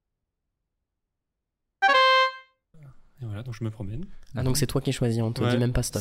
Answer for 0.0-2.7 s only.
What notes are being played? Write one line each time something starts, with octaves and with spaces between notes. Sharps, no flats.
G5
C#5
C5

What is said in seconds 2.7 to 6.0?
et voilà, donc je me promène. Ah donc c'est toi qui choisis, on te Ouais, dit même pas stop.